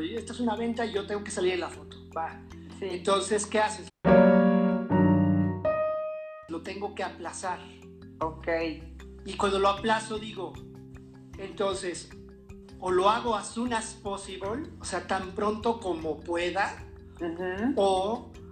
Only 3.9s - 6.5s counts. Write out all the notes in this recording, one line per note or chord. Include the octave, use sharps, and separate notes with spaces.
F#3 G3 A#3 C#5
G2 D#3 F#3 A#5
D#5